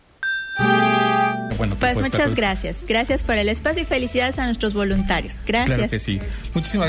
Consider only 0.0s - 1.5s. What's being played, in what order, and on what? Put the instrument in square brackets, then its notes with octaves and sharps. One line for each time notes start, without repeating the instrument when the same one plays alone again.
[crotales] G6
[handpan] B2 G3 A3 [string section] G4 G5 [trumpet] G#4